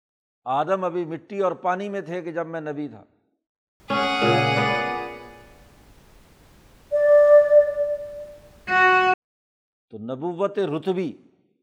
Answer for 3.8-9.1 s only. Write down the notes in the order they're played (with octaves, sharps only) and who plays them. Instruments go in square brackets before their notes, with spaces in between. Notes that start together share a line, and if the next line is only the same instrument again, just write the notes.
[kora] C#4 [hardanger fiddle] G#4 F#5
[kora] A#2 C#3
B3 B4 D5
[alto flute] D5
[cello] F#4